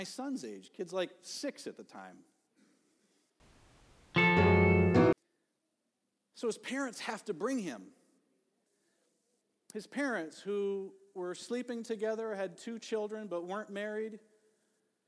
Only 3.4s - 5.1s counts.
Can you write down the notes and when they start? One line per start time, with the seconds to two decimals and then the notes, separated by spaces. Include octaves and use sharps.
4.16 F3 A4
4.37 F#2 G#3
4.94 B2 E3 D#4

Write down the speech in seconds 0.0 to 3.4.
son's age. Kid's like six at the time.